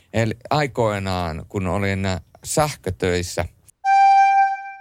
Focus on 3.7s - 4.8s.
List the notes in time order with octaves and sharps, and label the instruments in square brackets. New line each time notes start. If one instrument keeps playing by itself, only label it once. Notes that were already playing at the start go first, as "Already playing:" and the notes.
[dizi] G5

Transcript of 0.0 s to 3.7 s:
eli aikoinaan kun olin sähkötöissä